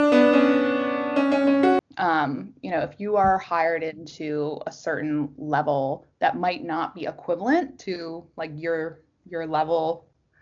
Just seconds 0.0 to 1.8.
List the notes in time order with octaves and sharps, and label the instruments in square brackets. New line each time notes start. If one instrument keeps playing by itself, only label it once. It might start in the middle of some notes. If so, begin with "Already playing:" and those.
Already playing: [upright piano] D4
B3
C#4
C#4
C#4
C#4
F#4